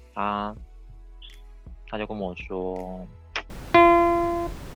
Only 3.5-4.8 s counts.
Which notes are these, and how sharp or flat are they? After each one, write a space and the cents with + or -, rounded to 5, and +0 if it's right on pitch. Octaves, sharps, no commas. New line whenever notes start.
F4 -35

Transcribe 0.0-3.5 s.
他他就跟我说